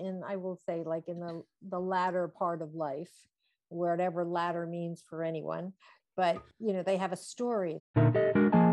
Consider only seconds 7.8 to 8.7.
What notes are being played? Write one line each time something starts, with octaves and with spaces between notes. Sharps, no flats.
A#2 D3 D#4 A#4 E5
G4 A4 D#5
G#3 D4 F#4 A#4
F3 A#3 G#4 D#5 G#5 A5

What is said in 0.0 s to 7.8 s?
in, I will say, like in the, the latter part of life, whatever latter means for anyone, but you know they have a story